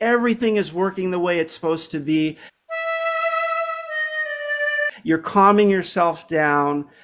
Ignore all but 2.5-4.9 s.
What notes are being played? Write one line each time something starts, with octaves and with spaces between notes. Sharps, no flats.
E5
D#5
D5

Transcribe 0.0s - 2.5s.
Everything is working the way it's supposed to be.